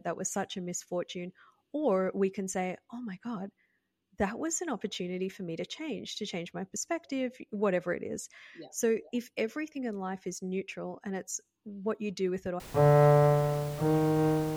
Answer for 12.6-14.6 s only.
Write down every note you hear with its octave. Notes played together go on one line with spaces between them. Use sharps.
D3
D#3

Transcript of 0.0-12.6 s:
That was such a misfortune. Or we can say, oh my God, that was an opportunity for me to change, to change my perspective, whatever it is. Yeah. So if everything in life is neutral and it's what you do with it or